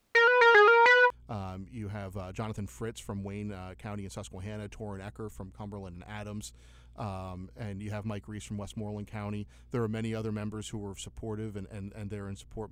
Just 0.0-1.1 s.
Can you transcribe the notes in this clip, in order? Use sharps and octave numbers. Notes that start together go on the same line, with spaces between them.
A#4
B4
A#4
G#4
A#4
B4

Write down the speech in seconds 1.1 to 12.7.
Um, you have uh, Jonathan Fritz from Wayne uh, County and Susquehanna, Torren Ecker from Cumberland and Adams, um, and you have Mike Reese from Westmoreland County. There are many other members who were supportive, and, and, and they're in support.